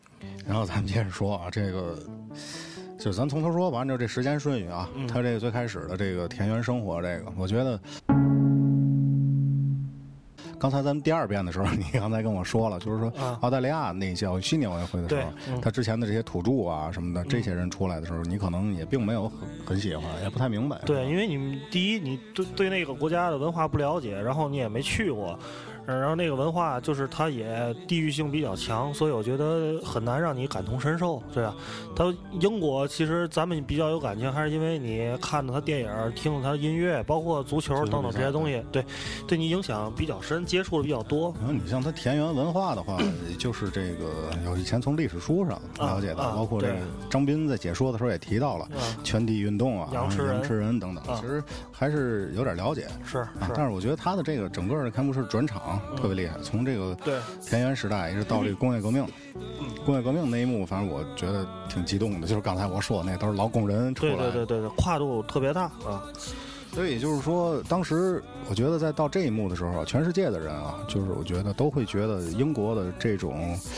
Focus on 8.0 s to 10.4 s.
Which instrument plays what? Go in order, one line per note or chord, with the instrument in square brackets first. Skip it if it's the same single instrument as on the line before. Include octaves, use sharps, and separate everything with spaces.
[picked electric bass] C#3 A3 C#4